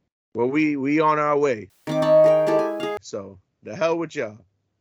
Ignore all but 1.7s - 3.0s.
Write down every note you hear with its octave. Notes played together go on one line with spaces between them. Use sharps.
D#3 C4 D6
D#4 C#5 A5 B5
G#4 A#4 G5
G#3 E4 G4 A4
G#5
G#4 F5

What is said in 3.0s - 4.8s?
So, the hell with y'all.